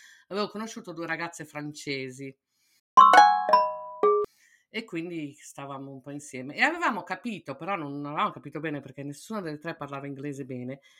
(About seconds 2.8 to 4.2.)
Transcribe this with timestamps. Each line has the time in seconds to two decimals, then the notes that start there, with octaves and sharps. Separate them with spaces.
2.97 C6 C#6 E6
3.13 F#5 G#5
3.49 D#5 B5
4.03 G#4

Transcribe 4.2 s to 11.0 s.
e quindi stavamo un po' insieme e avevamo capito, però non avevamo capito bene perché nessuna delle tre parlava inglese bene,